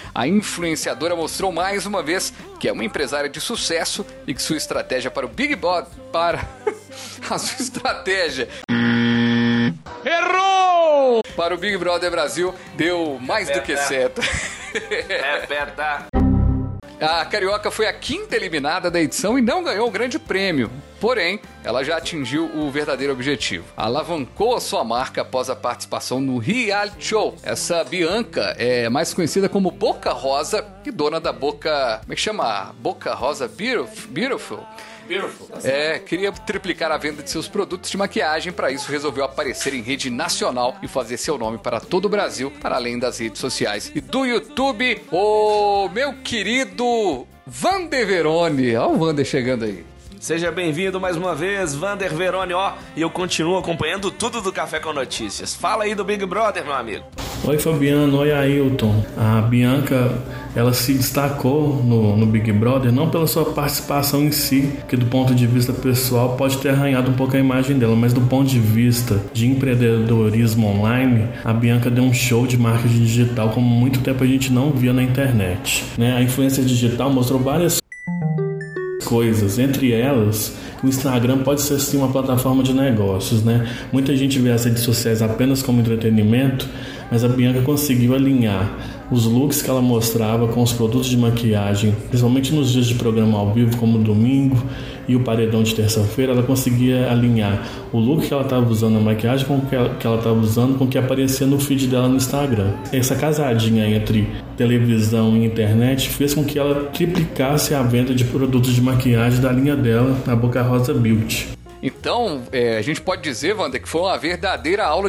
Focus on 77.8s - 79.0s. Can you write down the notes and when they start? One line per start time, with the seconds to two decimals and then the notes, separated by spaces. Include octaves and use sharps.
77.92 B6
78.07 F3
78.22 D#3
78.38 G4
78.61 A6
78.76 F#4